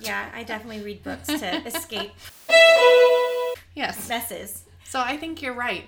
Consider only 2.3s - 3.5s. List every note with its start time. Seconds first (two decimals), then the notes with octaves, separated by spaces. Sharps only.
2.50 E5
2.79 B4